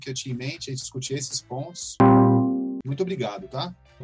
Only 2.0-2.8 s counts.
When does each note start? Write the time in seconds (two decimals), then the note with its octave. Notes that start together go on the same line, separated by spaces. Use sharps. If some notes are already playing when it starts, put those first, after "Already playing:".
Already playing: A#2 G3 C4